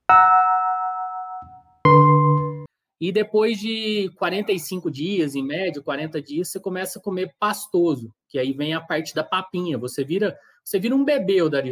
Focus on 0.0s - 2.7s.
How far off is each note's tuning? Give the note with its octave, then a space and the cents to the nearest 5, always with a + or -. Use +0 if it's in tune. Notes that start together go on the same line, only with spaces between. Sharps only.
F#5 +0 A#5 +0 E6 -10
D3 +0 B4 -25 C6 +0